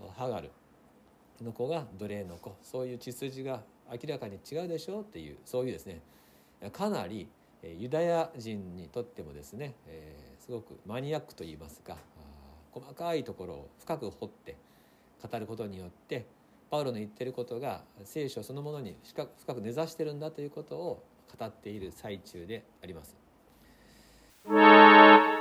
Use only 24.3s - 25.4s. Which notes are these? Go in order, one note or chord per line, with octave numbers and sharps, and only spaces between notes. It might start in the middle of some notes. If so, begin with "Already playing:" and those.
G#3 D#4 A4 C#5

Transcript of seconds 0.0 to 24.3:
ハガル。の子が奴隷の子。そういう血筋が明らかに違うでしょうっていうそういうですね。かなりユダヤ人にとってもですね、えー、すごくマニアックといいますか細かいところを深く掘って語ることによってパウロの言ってることが聖書そのものに深く根ざしてるんだということを語っている最中であります。